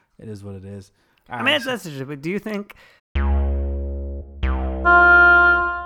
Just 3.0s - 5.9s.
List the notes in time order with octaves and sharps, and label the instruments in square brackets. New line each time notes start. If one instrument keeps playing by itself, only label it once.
[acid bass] C#2
C2
[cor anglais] F4